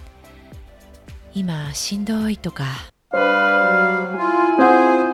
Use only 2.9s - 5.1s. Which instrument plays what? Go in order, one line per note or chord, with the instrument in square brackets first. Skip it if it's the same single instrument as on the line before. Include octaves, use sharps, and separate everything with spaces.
[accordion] G3 [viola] D4 B4 [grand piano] C5 [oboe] F5
[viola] F#3
[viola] E4 G#5 [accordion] F4
[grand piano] C4 F4 F#5 [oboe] G#4 [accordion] C5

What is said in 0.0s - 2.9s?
今しんどいとか